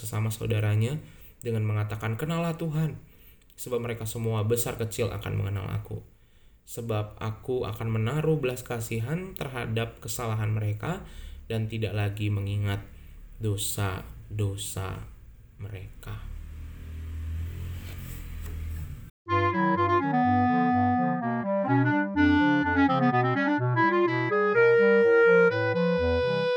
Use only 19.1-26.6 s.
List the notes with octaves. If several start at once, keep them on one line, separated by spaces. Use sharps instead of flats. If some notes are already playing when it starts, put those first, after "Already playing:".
G2 F4
D#3 F#3 E4
G2 F4
F4
D#3 F#3 C#4
B3
G2
D3 F3
G2
D3 F3
B2 A#3
G3
C4
B2 C#4
D4
G3
F2 D4
C#3 F3
F2 D4
C#4
C#3 F3 C4
B3
B2 B3
C4
G3 C#4
D4
B2
E4
G3
F4
B2 E4
G3 G#4
B2 A#4
G3
A2
F3
A2 B4
F3 B4
E2
C3 E3 G3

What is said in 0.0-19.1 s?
sesama saudaranya dengan mengatakan kenalah Tuhan. Sebab mereka semua besar kecil akan mengenal aku sebab aku akan menaruh belas kasihan terhadap kesalahan mereka dan tidak lagi mengingat dosa-dosa mereka.